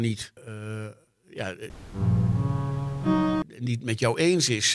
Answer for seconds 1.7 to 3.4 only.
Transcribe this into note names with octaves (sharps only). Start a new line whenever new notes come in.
A#1 G2
C#3
F#3 D#4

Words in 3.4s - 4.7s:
niet met jou eens is